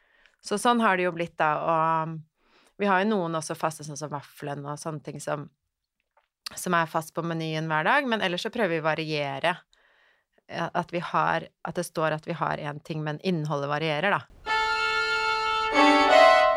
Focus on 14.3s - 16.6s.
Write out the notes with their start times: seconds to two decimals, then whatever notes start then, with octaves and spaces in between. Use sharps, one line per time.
14.48 A4 F6
15.73 C#4 D4 G4 A4 C#5 C#7
16.09 D#5 E5 F#5 C6 F#6